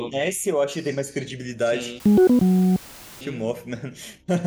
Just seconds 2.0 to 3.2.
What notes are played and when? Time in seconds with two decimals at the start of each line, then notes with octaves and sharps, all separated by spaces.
2.06 G#3
2.17 F#4
2.29 B3
2.41 F#3